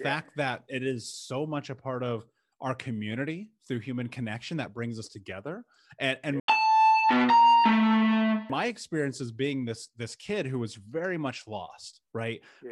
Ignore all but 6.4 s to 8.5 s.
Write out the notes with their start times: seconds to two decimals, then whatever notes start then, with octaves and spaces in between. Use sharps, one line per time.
6.49 A5
7.11 B2
7.30 A#5
7.65 A3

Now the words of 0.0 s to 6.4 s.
fact that it is so much a part of our community through human connection that brings us together and and yeah.